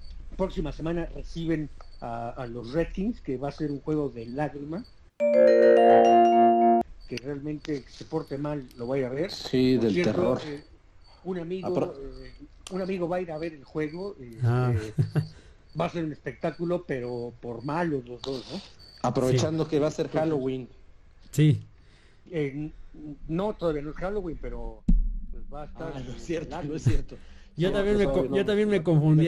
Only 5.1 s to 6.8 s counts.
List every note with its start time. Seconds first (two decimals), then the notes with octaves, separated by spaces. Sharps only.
5.20 A#3 D5
5.34 F4 C5
5.47 F4 A#4
5.62 F4 A#4
5.76 A#3 F5
5.90 A#3 G5
6.05 F4 F5
6.18 A#3
6.25 F5
6.32 A#3
6.47 A#3
6.61 A#3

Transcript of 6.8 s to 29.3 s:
que realmente se porte mal lo vaya a ver. Sí, del terror. Eh, un amigo, eh, un amigo va a ir a ver el juego. Ah. Este, va a ser un espectáculo, pero por malos los dos, ¿no? Aprovechando que va a ser Halloween. Sí. Eh, no, todavía no es Halloween, pero pues va a estar. Ah, no es cierto, no es cierto. Yo, también, me, yo también me confundí